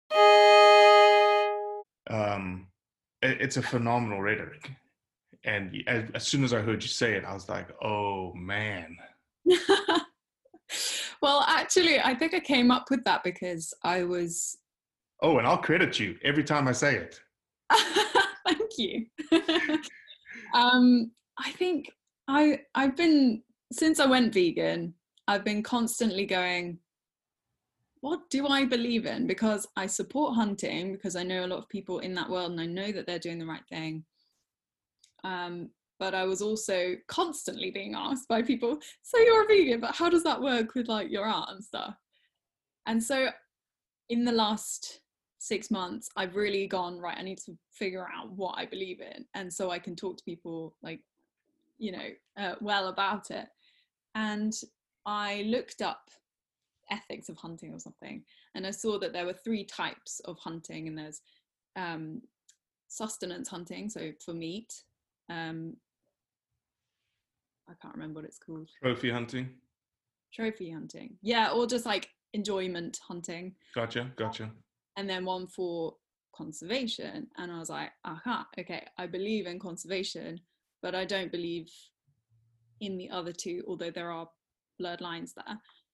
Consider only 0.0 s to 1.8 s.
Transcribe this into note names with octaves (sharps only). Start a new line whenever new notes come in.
G#4 D#5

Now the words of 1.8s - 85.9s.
um, it's a phenomenal rhetoric. And as, as soon as I heard you say it, I was like, oh man. well, actually, I think I came up with that because I was. Oh, and I'll credit you every time I say it. Thank you. um, I think I I've been since I went vegan. I've been constantly going. What do I believe in? Because I support hunting because I know a lot of people in that world and I know that they're doing the right thing. Um, but I was also constantly being asked by people, so you're a vegan, but how does that work with like your art and stuff? And so in the last six months, I've really gone, right, I need to figure out what I believe in. And so I can talk to people like, you know, uh, well about it. And I looked up ethics of hunting or something, and I saw that there were three types of hunting, and there's um, sustenance hunting, so for meat. Um, I can't remember what it's called. Trophy hunting. Trophy hunting, yeah, or just like enjoyment hunting, Gotcha. Gotcha. and then one for conservation. And I was like, aha, okay, I believe in conservation, but I don't believe in the other two, although there are blurred lines there.